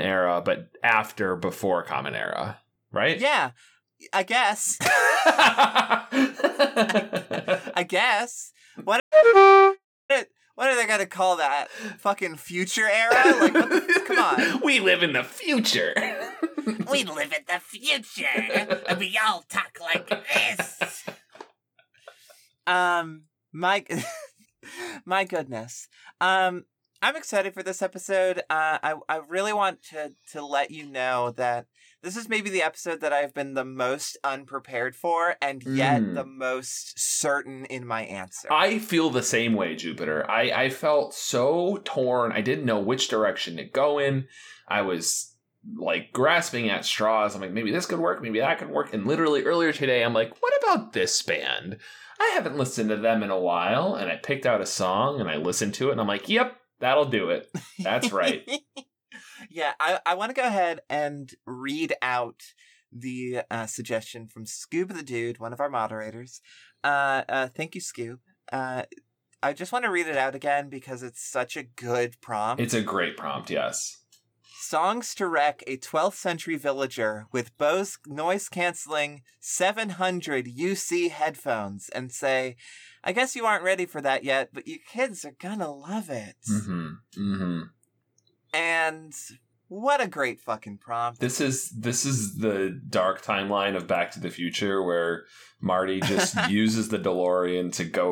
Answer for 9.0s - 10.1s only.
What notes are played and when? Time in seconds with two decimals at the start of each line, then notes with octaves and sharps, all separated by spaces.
9.13 D#5
9.24 A#4
9.34 G4